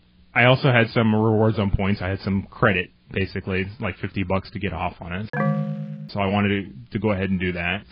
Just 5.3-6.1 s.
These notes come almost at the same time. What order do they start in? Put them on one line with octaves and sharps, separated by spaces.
D3 G#3 D#3